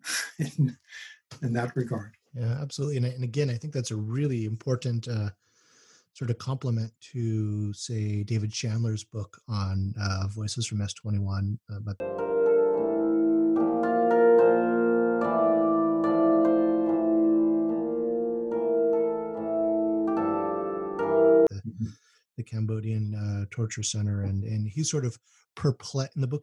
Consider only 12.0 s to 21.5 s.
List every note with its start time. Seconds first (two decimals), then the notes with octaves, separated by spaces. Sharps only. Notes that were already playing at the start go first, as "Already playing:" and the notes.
Already playing: G2 D3 F3 C5
12.18 A#4
12.46 A4
12.74 A2 E3
13.56 A#2 F3 G4
13.83 F4
14.11 A#4
14.38 A#2 F3 C5
15.21 A2 E3 D5
16.04 A2 F3 D5
16.45 C5
16.86 A2 E3
17.69 A#2 F3
18.51 A2 E3 A#4
18.93 A4
19.34 A2 E3
20.07 G4
20.16 G2 D3 F3 A4
20.99 G2 E3 A#4